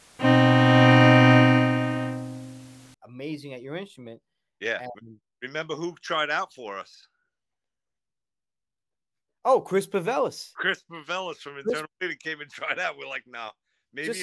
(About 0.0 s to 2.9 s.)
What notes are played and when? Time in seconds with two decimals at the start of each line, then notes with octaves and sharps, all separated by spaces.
0.21 B2 C4 D#4